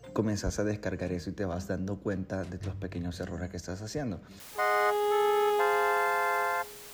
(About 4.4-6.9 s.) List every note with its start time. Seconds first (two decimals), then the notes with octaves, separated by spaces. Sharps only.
4.58 G#4 D#5 F#5 C6
5.11 A4
5.59 C5 F5 A5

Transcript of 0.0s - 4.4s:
comenzás a descargar eso y te vas dando cuenta de los pequeños errores que estás haciendo.